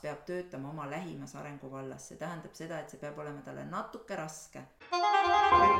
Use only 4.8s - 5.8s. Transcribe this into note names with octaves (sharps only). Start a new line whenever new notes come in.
F4
G#4
G4
F4
G#4
G4
F4 C6
G3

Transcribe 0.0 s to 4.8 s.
peab töötama oma lähimas arenguvallas, see tähendab seda, et see peab olema talle natuke raske,